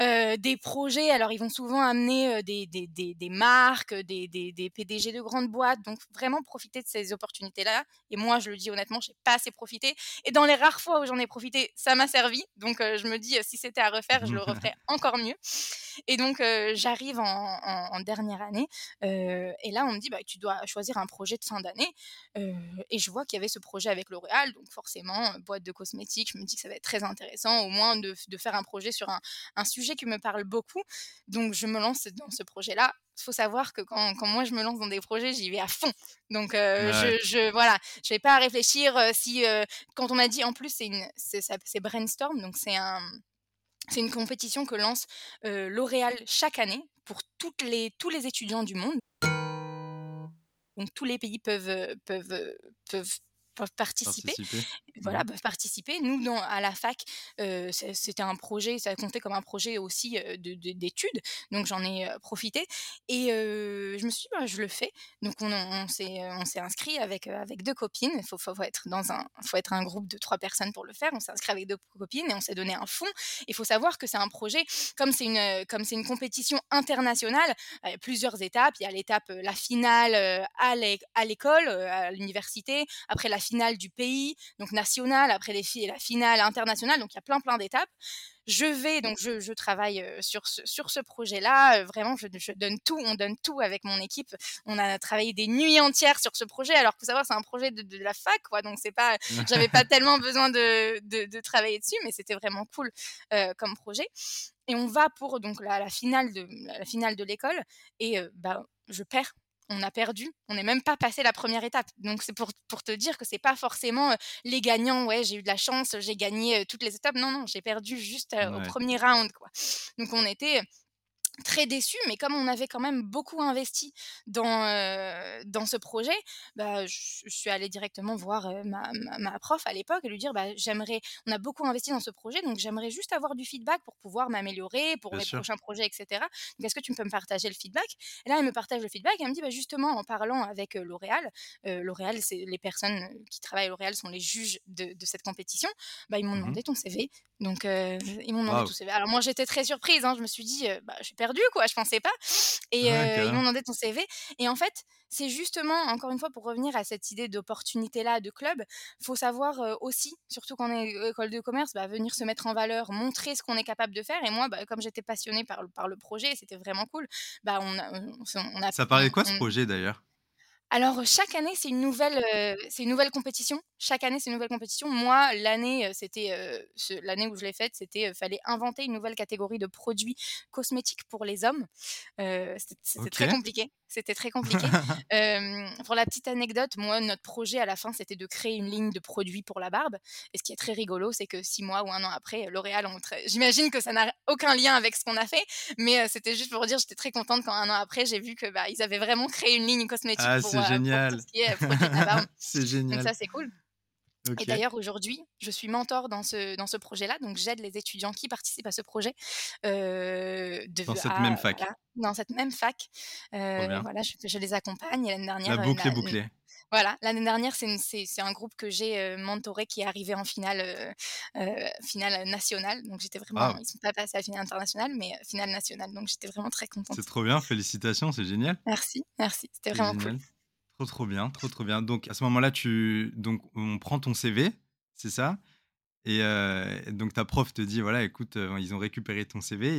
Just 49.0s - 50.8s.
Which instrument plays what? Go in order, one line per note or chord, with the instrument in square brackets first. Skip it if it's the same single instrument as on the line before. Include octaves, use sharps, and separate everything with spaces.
[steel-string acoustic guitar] D#3 B4 [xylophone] F6 C#7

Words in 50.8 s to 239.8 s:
Donc tous les pays peuvent, peuvent participer participer voilà, Mhm. peuvent participer. Nous, dans, à la fac, euh, c'était un projet, ça comptait comme un projet aussi de- de- d'études, donc j'en ai profité. Et euh, je me suis dit, bah, je le fais. Donc on, on s'est inscrit avec, avec deux copines. Il faut, faut, faut être dans un, faut être un groupe de trois personnes pour le faire. On s'est inscrit avec deux copines et on s'est donné un fonds. Il faut savoir que c'est un projet, comme c'est une, comme une compétition internationale, il y a plusieurs étapes. Il y a l'étape, la finale à l'é- à l'école, à l'université. Après la finale du pays, donc nationale, après les la finale internationale, donc il y a plein plein d'étapes. Je vais, donc je, je travaille sur ce, sur ce projet-là. Vraiment, je, je, donne tout, on donne tout avec mon équipe. On a travaillé des nuits entières sur ce projet. Alors, faut savoir, c'est un projet de, de, la fac, quoi. Donc, c'est pas, j'avais pas tellement besoin de, de, de, travailler dessus, mais c'était vraiment cool euh, comme projet. Et on va pour donc la, la finale de la finale de l'école et euh, bah, je perds on a perdu, on n'est même pas passé la première étape. Donc c'est pour, pour te dire que c'est pas forcément les gagnants, ouais, j'ai eu de la chance, j'ai gagné toutes les étapes. Non, non, j'ai perdu juste ouais. au premier round, quoi. Donc on était très déçu, mais comme on avait quand même beaucoup investi dans, euh, dans ce projet, bah, je, je, suis allée directement voir euh, ma, ma, ma, prof à l'époque et lui dire bah, j'aimerais, on a beaucoup investi dans ce projet, donc j'aimerais juste avoir du feedback pour pouvoir m'améliorer pour Bien sûr. prochains projets, etc. Donc est-ce que tu peux me partager le feedback? Et là, elle me partage le feedback et elle me dit bah, justement en parlant avec L'Oréal, euh, L'Oréal, c'est les personnes qui travaillent à L'Oréal sont les juges de, de cette compétition, bah, ils m'ont mmh demandé ton CV, donc ils m'ont demandé wow. ton CV. Alors moi j'étais très surprise, hein, je me suis dit bah, je suis perdu quoi je pensais pas. Et ouais, euh, ils m'ont demandé ton CV et en fait c'est justement encore une fois pour revenir à cette idée d'opportunité là de club faut savoir euh, aussi surtout quand on est école de commerce bah, venir se mettre en valeur montrer ce qu'on est capable de faire. Et moi bah, comme j'étais passionnée par, par le projet c'était vraiment cool. Bah on a, on a ça parlait quoi on, ce projet d'ailleurs? Alors chaque année c'est une nouvelle euh, c'est une nouvelle compétition. Chaque année c'est une nouvelle compétition. Moi l'année c'était euh, l'année où je l'ai faite c'était euh, fallait inventer une nouvelle catégorie de produits cosmétiques pour les hommes. c'était très compliqué. C'était très compliqué. pour la petite anecdote, moi notre projet à la fin c'était de créer une ligne de produits pour la barbe. Et ce qui est très rigolo c'est que six mois ou un an après L'Oréal ont très... j'imagine que ça n'a aucun lien avec ce qu'on a fait, mais c'était juste pour dire j'étais très contente quand un an après j'ai vu que bah, ils avaient vraiment créé une ligne cosmétique ah, pour c'est génial. c'est génial. Donc ça, c'est cool. Okay. Et d'ailleurs, aujourd'hui, je suis mentor dans ce, dans ce projet-là. Donc, j'aide les étudiants qui participent à ce projet. Euh, de, dans cette à, même fac. Voilà, dans cette même fac. Euh, voilà, je, je, les accompagne. L'année dernière. La boucle est bouclée. Voilà, l'année dernière, c'est un groupe que j'ai euh, mentoré qui est arrivé en finale, euh, euh, finale nationale. Donc j'étais vraiment, wow. ils sont pas passés à la finale internationale, mais finale nationale. Donc j'étais vraiment très contente. C'est trop bien, félicitations, c'est génial. Merci, merci, c'était vraiment génial. cool. Trop trop bien, trop trop bien. Donc à ce moment-là, tu, donc on prend ton CV, c'est ça? Et euh, donc ta prof te dit voilà, écoute, euh, ils ont récupéré ton CV